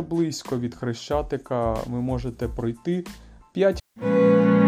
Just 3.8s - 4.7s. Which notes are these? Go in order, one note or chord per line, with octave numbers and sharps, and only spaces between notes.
A#2 F3 G#3 C#4 B4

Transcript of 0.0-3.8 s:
близько від Хрещатика. Ви можете пройти 5